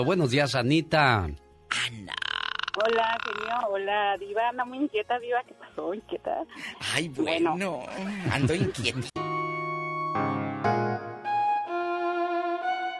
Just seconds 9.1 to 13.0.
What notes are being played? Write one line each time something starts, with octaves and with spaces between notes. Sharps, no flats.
D#3 F4 F#4 C#6
G#2 C#3 G4
A#2 G#3 F4 F#4 G#4 A#4 F#5 G#5
G#5
F4
F#5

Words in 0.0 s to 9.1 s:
Buenos días, Anita. Hola, genio. Hola, Diva. Anda muy inquieta, Diva. ¿Qué pasó? ¿Inquieta? Ay, bueno. Ando inquietísima.